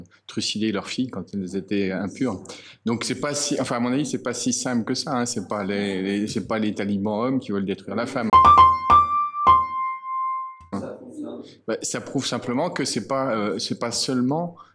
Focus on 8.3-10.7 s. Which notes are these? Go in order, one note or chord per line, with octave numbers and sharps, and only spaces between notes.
C6
D6
C6
D6
C6